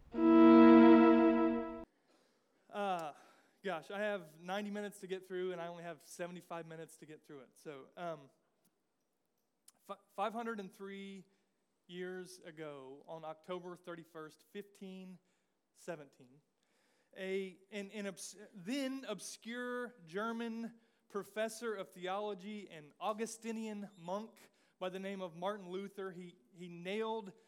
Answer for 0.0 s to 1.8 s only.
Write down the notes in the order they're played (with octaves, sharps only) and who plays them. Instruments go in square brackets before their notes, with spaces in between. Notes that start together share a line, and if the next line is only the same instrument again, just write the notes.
[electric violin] A#3 E4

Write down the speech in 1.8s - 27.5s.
Uh, gosh, I have 90 minutes to get through, and I only have 75 minutes to get through it. So, um, 503 years ago, on October 31st, 1517, a, an, an obs- then obscure German professor of theology and Augustinian monk by the name of Martin Luther, he, he nailed